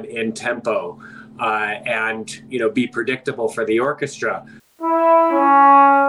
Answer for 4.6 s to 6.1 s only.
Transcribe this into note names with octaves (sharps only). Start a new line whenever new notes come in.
E4
C#4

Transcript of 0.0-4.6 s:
in tempo uh, and you know be predictable for the orchestra.